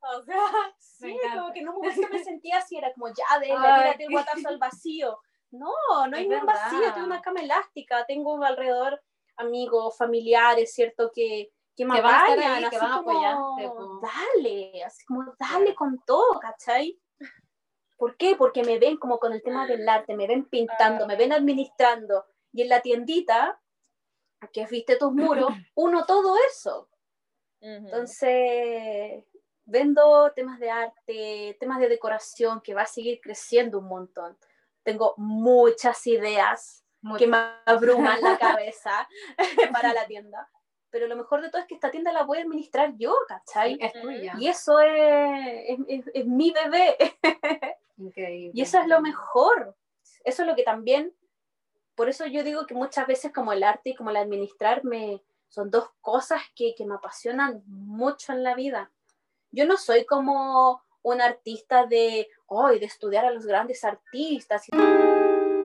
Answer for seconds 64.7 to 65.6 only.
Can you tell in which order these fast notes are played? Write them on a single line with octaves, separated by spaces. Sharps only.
D#4 E4 G#4 G4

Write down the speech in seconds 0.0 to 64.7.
O sea, sí, como que en un momento me sentía así, era como, ya, de tírate el guatazo al vacío. No, no hay ningún vacío, tengo una cama elástica, tengo alrededor amigos, familiares, ¿cierto? Que, que me vayan, que van a apoyarte. Dale, así como dale con todo, ¿cachai? ¿Por qué? Porque me ven como con el tema del arte, me ven pintando, me ven administrando. Y en la tiendita, que viste tus muros, uno todo eso. Entonces, vendo temas de arte, temas de decoración, que va a seguir creciendo un montón. Tengo muchas ideas que me abruman la cabeza para la tienda. Pero lo mejor de todo es que esta tienda la voy a administrar yo, ¿cachai? Es tuya. Y eso es, es, es, mi bebé. Increíble. Y eso es lo mejor. Eso es lo que también, por eso yo digo que muchas veces como el arte y como el administrar me, son dos cosas que, que me apasionan mucho en la vida. Yo no soy como un artista de, hoy de estudiar a los grandes artistas y